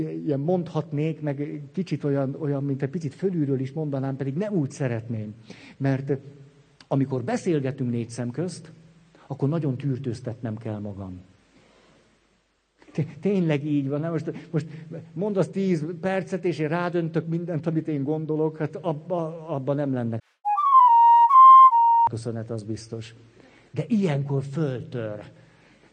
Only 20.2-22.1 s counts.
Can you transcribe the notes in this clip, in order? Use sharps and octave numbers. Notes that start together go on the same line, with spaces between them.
G#5
D6
C#6
C6
B5
A#5
C#6
C6
A#5